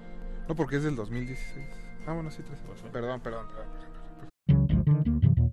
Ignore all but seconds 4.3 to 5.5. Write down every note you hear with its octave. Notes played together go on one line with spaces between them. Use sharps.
C#2 C#3 E3 F#3
G#1 D2 F3 G#3
D3 D#3
D2 A#3
G2 C3 E3 F#3
D#2 A#2